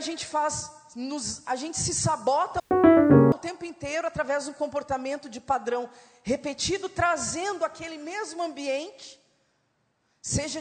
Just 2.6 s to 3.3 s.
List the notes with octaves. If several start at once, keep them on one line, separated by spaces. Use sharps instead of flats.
F#4
E4
D4
C#3 G3 A#3 C#4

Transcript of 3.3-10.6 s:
o tempo inteiro através um comportamento de padrão repetido, trazendo aquele mesmo ambiente, seja